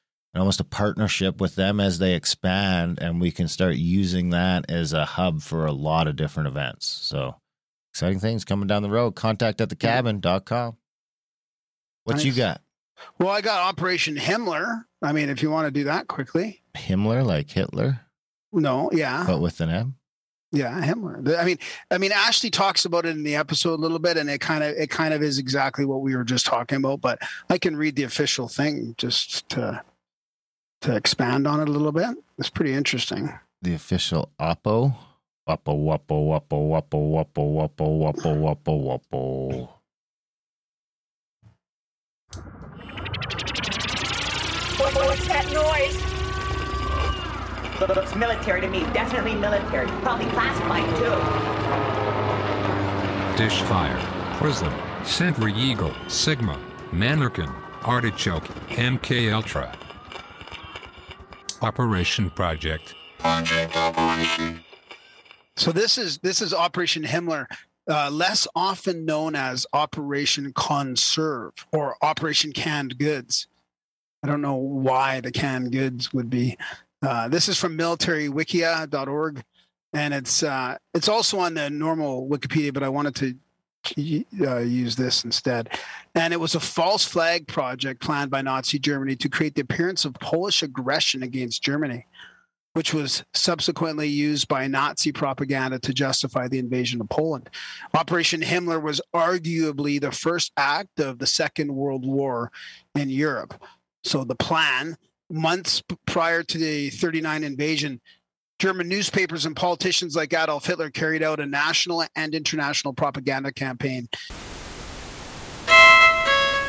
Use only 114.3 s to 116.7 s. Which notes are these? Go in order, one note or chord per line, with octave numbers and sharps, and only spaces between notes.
E5 C6
C#5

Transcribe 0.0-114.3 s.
in almost a partnership with them as they expand and we can start using that as a hub for a lot of different events. So exciting things coming down the road. Contact at thecabin.com. What you got? Well, I got Operation Himmler. I mean, if you want to do that quickly. Himmler like Hitler, No, yeah, but with an M. yeah, Himmler. I mean, I mean, Ashley talks about it in the episode a little bit, and it kind of it kind of is exactly what we were just talking about. But I can read the official thing just to to expand on it a little bit. It's pretty interesting. The official Oppo. Wappo, wappo, wappo, wappo, wappo, wappo, wappo, wappo, wappo. What, what's that noise? Look- Looks military to me. Definitely military. Probably classified too. Dishfire, Prism, Sentry Eagle, Sigma, Mannequin, Artichoke, MK Ultra. Operation Project. So this is this is Operation Himmler, uh, less often known as Operation Conserve or Operation Canned Goods. I don't know why the canned goods would be. Uh, this is from militarywikia.org, and it's uh, it's also on the normal Wikipedia, but I wanted to uh, use this instead. And it was a false flag project planned by Nazi Germany to create the appearance of Polish aggression against Germany which was subsequently used by Nazi propaganda to justify the invasion of Poland. Operation Himmler was arguably the first act of the Second World War in Europe. So the plan, months prior to the 39 invasion, German newspapers and politicians like Adolf Hitler carried out a national and international propaganda campaign